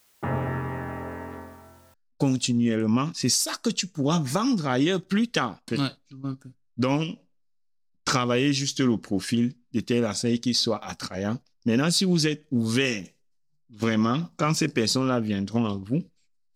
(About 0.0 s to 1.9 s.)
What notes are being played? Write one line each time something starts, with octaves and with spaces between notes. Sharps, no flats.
F1 A#1 F2 C3